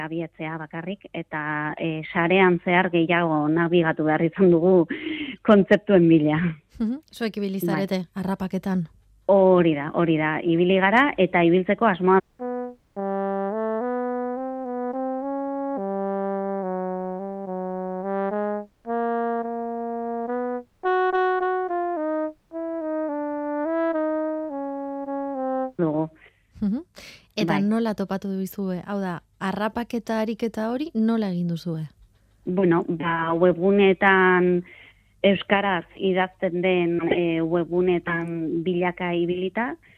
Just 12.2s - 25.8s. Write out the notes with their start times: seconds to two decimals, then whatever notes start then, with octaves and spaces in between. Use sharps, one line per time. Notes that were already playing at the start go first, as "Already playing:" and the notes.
12.40 B3
12.97 G3
13.53 A3
13.81 B3
14.37 C4
14.66 B3
14.93 C4
15.22 C#4
15.78 G3
16.63 F#3
17.19 G3
17.47 F#3
18.03 G3
18.31 G#3
18.88 A#3
19.44 A#3
20.28 B3
20.84 F#4
21.13 F#4
21.41 F#4
21.69 F4
21.97 D#4
22.53 E4
22.81 D#4
23.09 D4
23.66 E4
23.94 D#4
24.50 C#4
25.07 C#4
25.35 C4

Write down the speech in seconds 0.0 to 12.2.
abiatzea bakarrik, eta e, sarean zehar gehiago nabigatu behar izan dugu kontzeptuen bila. Zuek ibilizarete, bai. arrapaketan. Hori da, hori da, ibili gara eta ibiltzeko asmoa